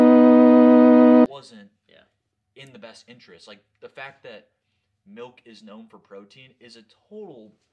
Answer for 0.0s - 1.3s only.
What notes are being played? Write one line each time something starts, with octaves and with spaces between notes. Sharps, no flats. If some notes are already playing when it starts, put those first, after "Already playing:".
Already playing: B3 D#4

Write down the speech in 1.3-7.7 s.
wasn't Yeah. in the best interest. Like the fact that milk is known for protein is a total